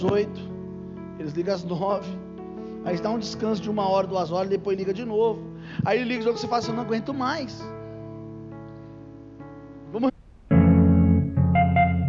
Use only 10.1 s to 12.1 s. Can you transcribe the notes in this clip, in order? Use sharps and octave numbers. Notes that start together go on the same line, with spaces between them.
F2 C#3 E3 A3 C#4
F2 C#3
F5
F5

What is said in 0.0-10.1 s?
oito, eles ligam às nove, aí dá um descanso de uma hora, duas horas, depois liga de novo. Aí liga jogo você fala assim, eu não aguento mais. Vamos